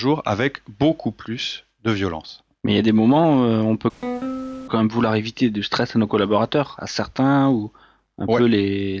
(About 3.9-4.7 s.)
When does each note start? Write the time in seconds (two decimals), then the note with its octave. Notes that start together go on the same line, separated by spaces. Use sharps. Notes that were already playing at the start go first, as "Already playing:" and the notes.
4.03 B3
4.22 C4